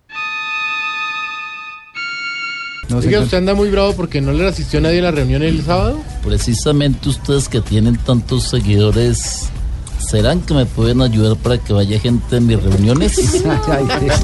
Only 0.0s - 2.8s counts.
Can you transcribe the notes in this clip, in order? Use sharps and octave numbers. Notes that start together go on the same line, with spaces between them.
A5 D#6
F6 C#7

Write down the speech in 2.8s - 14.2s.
No sé Oiga, ¿usted anda muy bravo porque no le asistió nadie a la reunión el sábado? Precisamente ustedes que tienen tantos seguidores, ¿serán que me pueden ayudar para que vaya gente en mis reuniones?